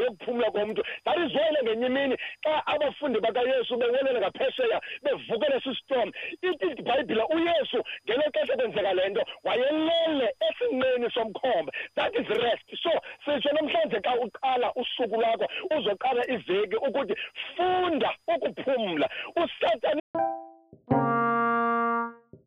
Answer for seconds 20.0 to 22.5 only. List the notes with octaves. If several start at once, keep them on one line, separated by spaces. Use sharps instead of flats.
E4 G5
C#3 A#3 C4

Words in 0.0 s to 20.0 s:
yokuphumla komntu. That is why ngenye imini xa abafundi bakayesu bewelela ngaphesheya bevukele sistom ithi ibhayibhile uyesu ngelo xesha kwenzeka le nto wayelele esinqeni somkhomba. That is rest. So sitsho namhlanje xa uqala usuku lwakho uzoqala iveki ukuthi funda ukuphumla. Usatani